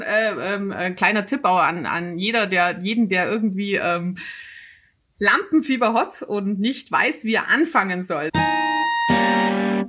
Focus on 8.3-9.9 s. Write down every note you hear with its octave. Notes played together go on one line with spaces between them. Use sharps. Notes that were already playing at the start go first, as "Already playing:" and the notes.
D#4 G#5 A#5
G3 A#3 C#4